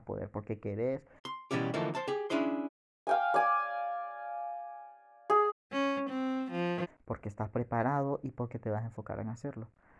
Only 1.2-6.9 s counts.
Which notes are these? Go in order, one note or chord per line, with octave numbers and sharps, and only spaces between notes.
C6
B2 E3 G3 C#4 G4
D3 E3 F3 A3 A#3 D#4
C5 A5
G4 G#4
C#4 D4 E4 G#4 C6
F5 G5 G#5
D5 G#5
G#4
C#4
C4
F3